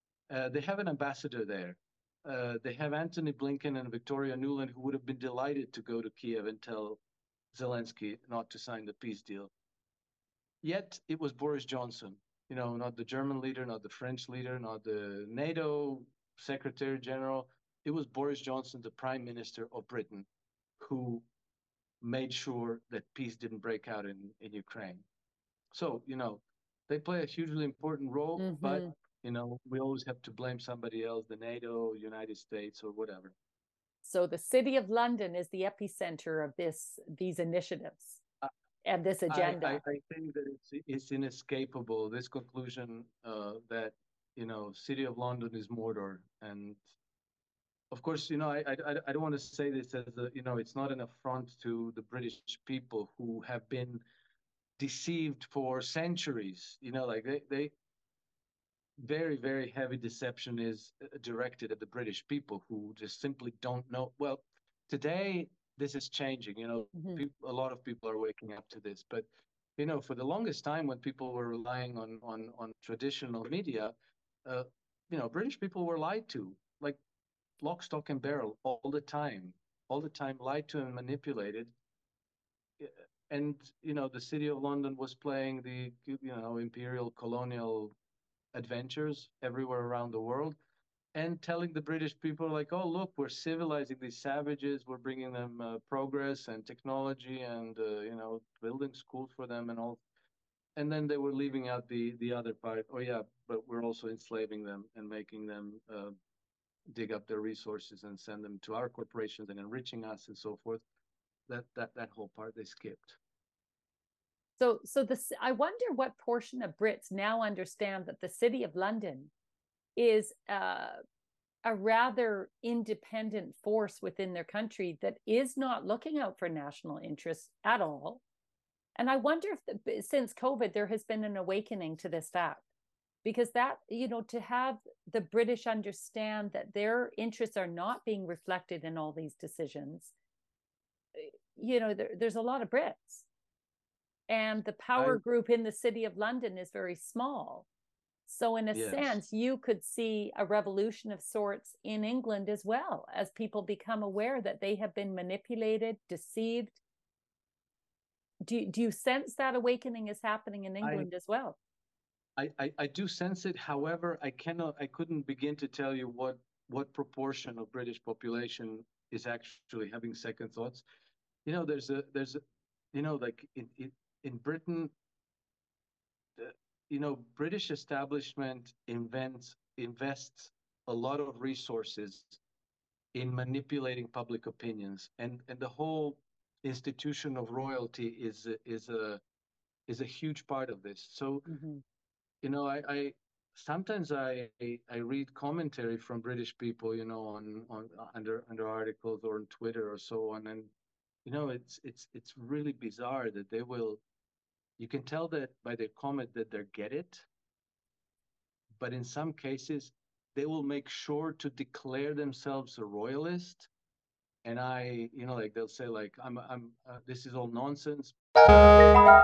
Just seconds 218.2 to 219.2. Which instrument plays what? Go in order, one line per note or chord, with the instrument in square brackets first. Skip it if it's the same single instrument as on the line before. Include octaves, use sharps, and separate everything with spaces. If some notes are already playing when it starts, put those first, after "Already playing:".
[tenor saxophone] A#4 [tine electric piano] D#5 F#5 G#5
[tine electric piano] D2 [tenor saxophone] G#3
[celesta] A#4 A#6
F#5 B5 D#6
E5 G5 F6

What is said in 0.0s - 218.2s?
Uh, they have an ambassador there. Uh, they have Antony Blinken and Victoria Nuland, who would have been delighted to go to Kiev and tell Zelensky not to sign the peace deal. Yet it was Boris Johnson, you know, not the German leader, not the French leader, not the NATO Secretary General. It was Boris Johnson, the Prime Minister of Britain, who made sure that peace didn't break out in, in Ukraine. So, you know, they play a hugely important role, mm-hmm. but you know, we always have to blame somebody else, the NATO, United States, or whatever. So the city of London is the epicenter of this these initiatives uh, and this agenda. I, I, I, think that it's it's inescapable. This conclusion uh, that you know, city of London is Mordor, and of course, you know, I I, I don't want to say this as a you know, it's not an affront to the British people who have been deceived for centuries. You know, like they they very, very heavy deception is uh, directed at the British people who just simply don't know. Well, today this is changing. You know, mm-hmm. people, a lot of people are waking up to this, but you know, for the longest time, when people were relying on on on traditional media, uh, you know, British people were lied to, like lock, stock, and barrel, all the time, all the time, lied to and manipulated. And you know, the city of London was playing the you know imperial colonial adventures everywhere around the world and telling the British people like, oh, look, we're civilizing these savages, we're bringing them uh, progress and technology and, uh, you know, building schools for them and all. And then they were leaving out the, the other part. Oh, yeah, but we're also enslaving them and making them uh, dig up their resources and send them to our corporations and enriching us and so forth. That, that, that whole part they skipped. So, so this, I wonder what portion of Brits now understand that the City of London is uh, a rather independent force within their country that is not looking out for national interests at all. And I wonder if the, since COVID, there has been an awakening to this fact because that, you know, to have the British understand that their interests are not being reflected in all these decisions, you know, there, there's a lot of Brits and the power I, group in the city of London is very small. So, in a yes. sense, you could see a revolution of sorts in England as well as people become aware that they have been manipulated, deceived. do do you sense that awakening is happening in England I, as well? I, I, I do sense it. However, I cannot I couldn't begin to tell you what what proportion of British population is actually having second thoughts. You know, there's a there's a you know like in in, in Britain, the, you know British establishment invents invests a lot of resources in manipulating public opinions, and and the whole institution of royalty is is a is a huge part of this. So, mm-hmm. you know, I, I sometimes I I read commentary from British people, you know, on on under under articles or on Twitter or so on, and you know, it's it's it's really bizarre that they will. You can tell that by their comment that they get it, but in some cases they will make sure to declare themselves a royalist and I, you know, like they'll say, like I'm, I'm, uh, this is all nonsense,